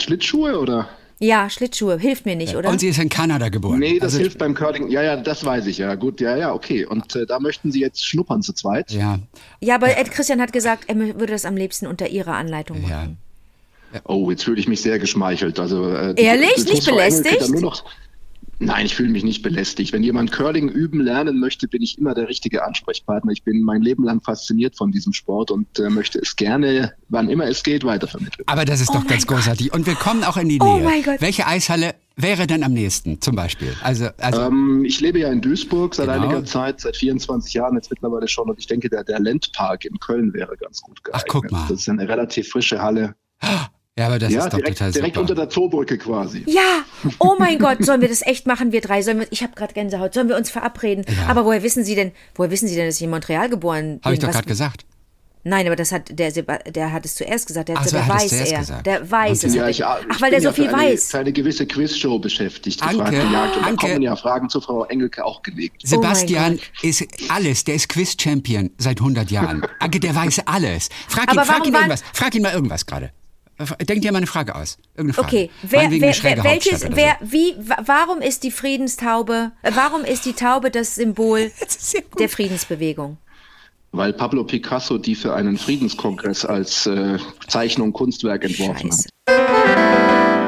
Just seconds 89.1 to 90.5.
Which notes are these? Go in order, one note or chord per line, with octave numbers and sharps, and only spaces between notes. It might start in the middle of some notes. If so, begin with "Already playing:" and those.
B3 C5
C4
B3 A4
C4
G3 B3 G4
A3 E4
G3 B3
B3 D4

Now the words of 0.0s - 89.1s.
Schlittschuhe oder? Ja, Schlittschuhe, hilft mir nicht, oder? Und sie ist in Kanada geboren. Nee, das also, hilft beim Curling. Ja, ja, das weiß ich ja. Gut, ja, ja, okay. Und äh, da möchten Sie jetzt schnuppern zu zweit? Ja. Ja, aber Ed Christian hat gesagt, er würde das am liebsten unter Ihrer Anleitung machen. Ja. Oh, jetzt fühle ich mich sehr geschmeichelt. Also, äh, Ehrlich? Nicht belästigt? Nur noch, Nein, ich fühle mich nicht belästigt. Wenn jemand Curling üben lernen möchte, bin ich immer der richtige Ansprechpartner. Ich bin mein Leben lang fasziniert von diesem Sport und äh, möchte es gerne, wann immer es geht, weitervermitteln. Aber das ist oh doch ganz Gott. großartig. Und wir kommen auch in die oh Nähe. Oh mein Gott. Welche Eishalle wäre denn am nächsten zum Beispiel? Also, also ähm, ich lebe ja in Duisburg seit genau. einiger Zeit, seit 24 Jahren jetzt mittlerweile schon. Und ich denke, der, der Lendpark in Köln wäre ganz gut geeignet. Ach, guck mal. Das ist eine relativ frische Halle. Ja, aber das ja, ist doch direkt, total direkt unter der Zoobrücke quasi. Ja, oh mein Gott, sollen wir das echt machen, wir drei? Sollen wir, ich habe gerade Gänsehaut. Sollen wir uns verabreden? Ja. Aber woher wissen Sie denn, woher wissen Sie denn, dass ich in Montreal geboren bin? Habe ich doch gerade gesagt. Nein, aber das hat der, der hat es zuerst gesagt. Der, Ach, so, der weiß er. Gesagt. Der weiß es. Ja, ich, Ach, weil der so viel eine, weiß. Für eine gewisse Quizshow beschäftigt. Anke, Frage gejagt. Und Anke, da kommen ja Fragen zu Frau Engelke auch gelegt. Sebastian oh ist alles. Der ist Quiz-Champion seit 100 Jahren. Anke, der weiß alles. Frag ihn, frag ihn irgendwas. Frag ihn mal irgendwas gerade. Denk dir mal eine Frage aus. Irgendeine Frage. Okay, wer, wer, wer welches, wer, wie, warum ist die Friedenstaube, äh, warum ist die Taube das Symbol das der Friedensbewegung? Weil Pablo Picasso die für einen Friedenskongress als äh, Zeichnung Kunstwerk entworfen Scheiße.